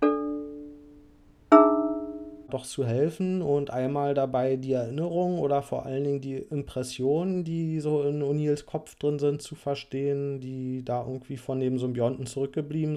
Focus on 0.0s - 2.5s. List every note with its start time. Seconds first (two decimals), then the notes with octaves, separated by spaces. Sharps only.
0.02 D4 A4 D5
1.52 D4 D#4 G#4 E5 A#5 E6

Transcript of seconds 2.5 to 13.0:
doch zu helfen und einmal dabei die Erinnerung oder vor allen Dingen die Impressionen, die so in O'Neills Kopf drin sind, zu verstehen, die da irgendwie von dem Symbionten zurückgeblieben